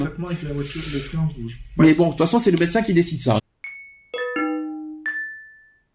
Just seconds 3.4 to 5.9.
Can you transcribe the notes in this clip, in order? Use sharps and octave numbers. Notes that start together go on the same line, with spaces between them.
C#7
B4 A6
D#4
A6